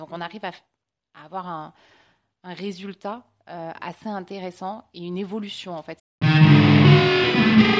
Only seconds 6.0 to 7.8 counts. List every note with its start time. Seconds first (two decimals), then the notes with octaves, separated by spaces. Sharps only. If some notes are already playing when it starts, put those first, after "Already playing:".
6.23 D#3
6.42 G#2 D3
6.85 F#4 F5
7.24 B4
7.35 A3 B3
7.58 G4 G#4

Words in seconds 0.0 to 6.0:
Donc on arrive à, avoir un, un résultat euh, assez intéressant et une évolution en fait.